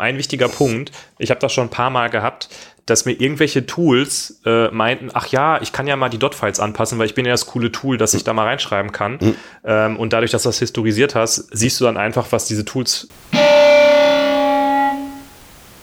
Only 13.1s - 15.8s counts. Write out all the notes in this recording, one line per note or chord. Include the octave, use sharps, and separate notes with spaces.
C#4 D5